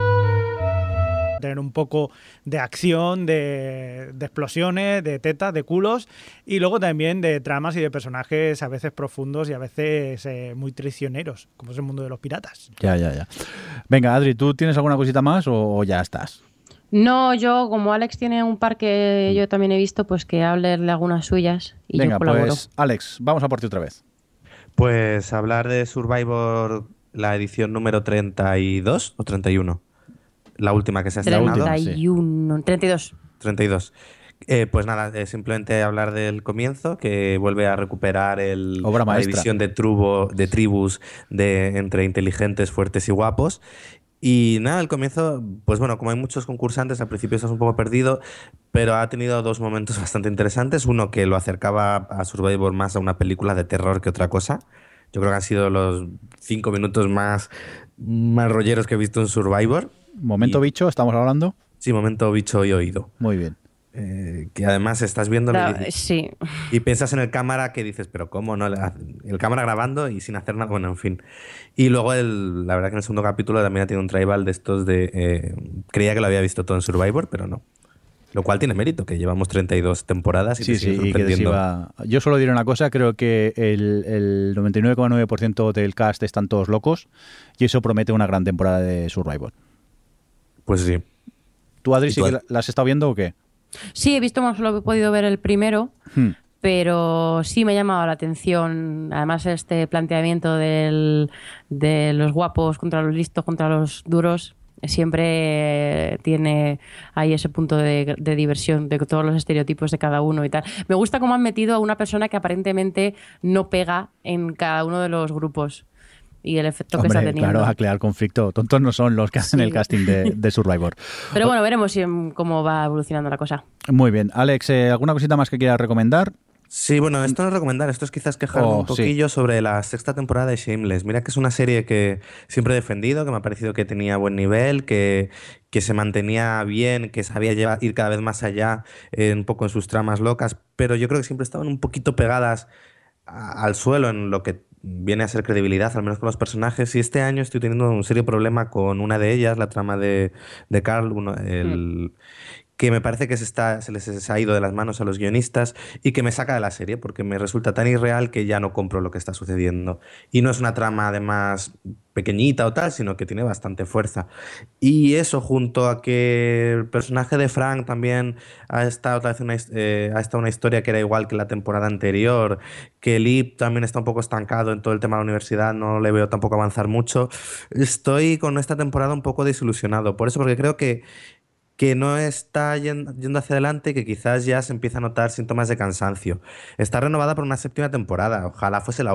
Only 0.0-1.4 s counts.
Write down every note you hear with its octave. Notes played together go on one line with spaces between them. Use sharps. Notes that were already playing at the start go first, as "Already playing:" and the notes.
Already playing: G#2 B4
A#4
F#2 E5
E2 E5